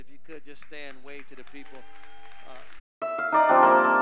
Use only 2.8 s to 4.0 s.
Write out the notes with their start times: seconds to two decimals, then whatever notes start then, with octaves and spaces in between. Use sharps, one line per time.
3.02 E5
3.18 F5
3.32 D#4 D5 A#5
3.49 F3 G3 C4 D4
3.63 A#3 E5
3.84 A5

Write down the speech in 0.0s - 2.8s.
If you could just stand, wave to the people. Uh,